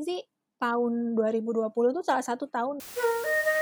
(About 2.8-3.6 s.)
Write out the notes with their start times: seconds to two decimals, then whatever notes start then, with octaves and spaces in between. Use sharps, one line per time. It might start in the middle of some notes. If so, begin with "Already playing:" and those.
2.96 B4
3.03 A#4
3.24 D#5
3.45 D#5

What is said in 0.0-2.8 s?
sih tahun 2020 itu salah satu tahun